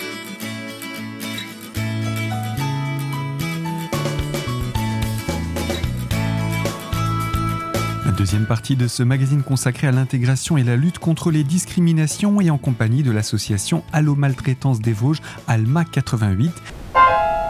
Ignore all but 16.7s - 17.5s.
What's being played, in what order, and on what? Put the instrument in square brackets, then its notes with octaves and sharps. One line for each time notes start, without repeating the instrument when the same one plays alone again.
[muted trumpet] C5 [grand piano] F5 A5
[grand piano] E5 G#5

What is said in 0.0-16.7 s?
Deuxième partie de ce magazine consacré à l'intégration et la lutte contre les discriminations et en compagnie de l'association Allo Maltraitance des Vosges, Alma 88.